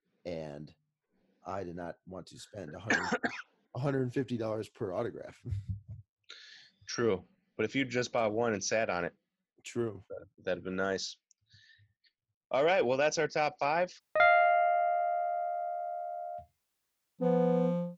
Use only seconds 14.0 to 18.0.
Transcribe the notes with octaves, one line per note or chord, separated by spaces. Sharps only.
D#5 F5
F3 B3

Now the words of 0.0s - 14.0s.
And I did not want to spend 100, $150 per autograph. True. But if you just bought one and sat on it, True. that'd have been nice. All right, well, that's our top five.